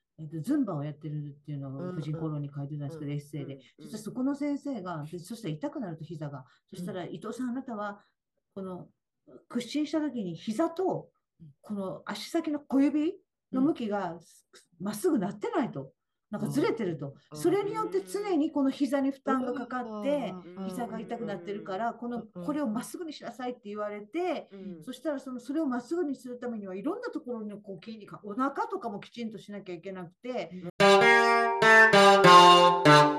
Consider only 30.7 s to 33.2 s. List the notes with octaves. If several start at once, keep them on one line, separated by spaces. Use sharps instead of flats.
G3
A#3
A3
G3
F3
D3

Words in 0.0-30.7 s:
えっと、ズンバをやってるっていうのを婦人公論に書いてたんですけど、うんエッセイで。うんそしたらそこの先生が、でそしたら痛くなると膝が。そしたら伊藤さん、あなたは、この屈伸した時に膝とうん、この足先の小指の向きがまっすぐなってないと。なんかずれてると。うんそれによって常にこの膝に負担がかかって、うん膝が痛くなってるから、この、うんこれをまっすぐにしなさいって言われて、うんそしたらその、それをまっすぐにするためには、いろんなところにこう筋肉、お腹とかもきちんとしなきゃいけなくて、